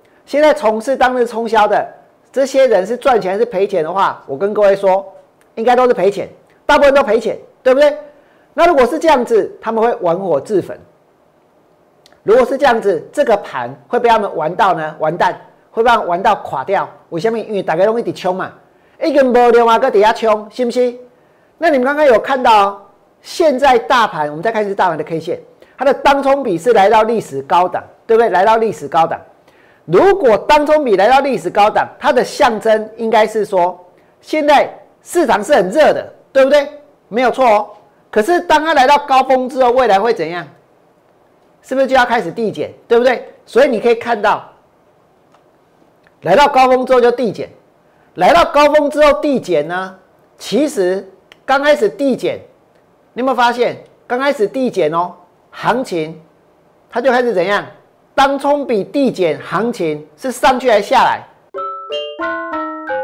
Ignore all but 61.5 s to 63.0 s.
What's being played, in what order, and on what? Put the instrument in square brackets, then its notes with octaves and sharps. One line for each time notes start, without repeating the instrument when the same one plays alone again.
[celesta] G4 C#5 E6
A4 D5 F7 G7
E4 E5 C6 F6 F#6 B6
D#4 D#5 A#5 E6 A#6
C5 G#5 F#6 G6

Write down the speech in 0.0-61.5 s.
现在从事当日冲销的这些人是赚钱还是赔钱的话，我跟各位说，应该都是赔钱，大部分都赔钱，对不对？那如果是这样子，他们会玩火自焚。如果是这样子，这个盘会被他们玩到呢？完蛋，会被他们玩到垮掉。为什么？因为大家容易底冲嘛，一根无量啊，搁底下冲，信不信？那你们刚刚有看到，现在大盘，我们再看一次大盘的 K 线，它的当冲比是来到历史高档，对不对？来到历史高档。如果当冲比来到历史高档，它的象征应该是说，现在市场是很热的，对不对？没有错哦。可是当它来到高峰之后，未来会怎样？是不是就要开始递减，对不对？所以你可以看到，来到高峰之后就递减，来到高峰之后递减呢？其实刚开始递减，你有没有发现？刚开始递减哦，行情它就开始怎样？当冲比递减，行情是上去还是下来？